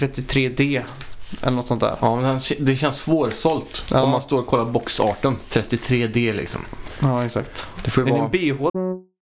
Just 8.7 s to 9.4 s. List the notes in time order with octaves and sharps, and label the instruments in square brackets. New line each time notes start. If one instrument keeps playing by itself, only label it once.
[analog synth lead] F#3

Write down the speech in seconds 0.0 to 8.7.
33D. Eller något sånt där. Ja, men det känns svårsålt Ja. om man står och kollar boxarten. 33D liksom. Ja exakt. Det får Är ju det en vara...